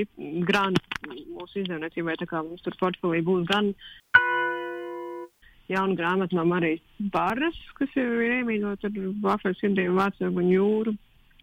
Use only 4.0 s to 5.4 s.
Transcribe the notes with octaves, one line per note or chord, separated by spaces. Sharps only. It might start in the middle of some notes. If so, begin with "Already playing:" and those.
F4 B4 B5 F#6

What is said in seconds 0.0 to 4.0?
grāmatu mūsu izdevniecībai. Tā kā mums tur portfelī būs gan